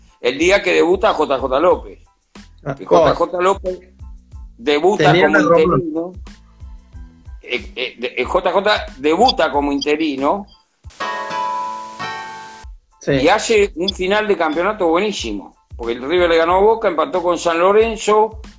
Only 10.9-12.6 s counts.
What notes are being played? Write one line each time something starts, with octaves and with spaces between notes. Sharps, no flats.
G#3 A3 E4 F#4 C#5 D#5
E4 B4 A5
F#4 A4 G5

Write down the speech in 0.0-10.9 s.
El día que debuta JJ López. JJ ah, López debuta como interino. JJ eh, eh, debuta como interino